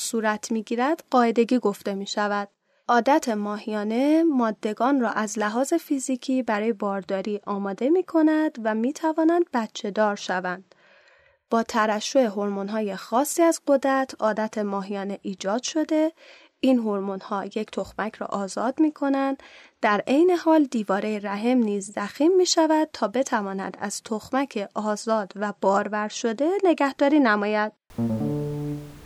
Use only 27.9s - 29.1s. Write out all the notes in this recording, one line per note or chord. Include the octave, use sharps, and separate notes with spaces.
A#2
A2
D3